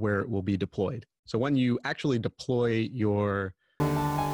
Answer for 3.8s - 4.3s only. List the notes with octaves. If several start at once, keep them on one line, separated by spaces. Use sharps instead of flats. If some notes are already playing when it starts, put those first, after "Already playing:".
Already playing: D#2 D3
A5
G#5